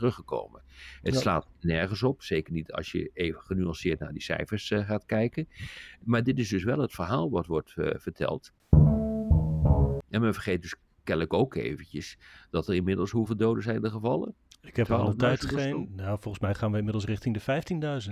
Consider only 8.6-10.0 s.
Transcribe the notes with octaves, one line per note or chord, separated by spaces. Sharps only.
D2
A3
D#2
C#2
C#3